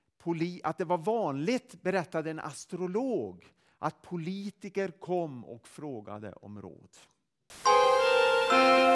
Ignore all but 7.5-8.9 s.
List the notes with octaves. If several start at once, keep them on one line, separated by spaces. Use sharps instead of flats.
G#4 B4 C5 G5 G#5 C6
A#4 A5
C4 F4 C5 F5 E6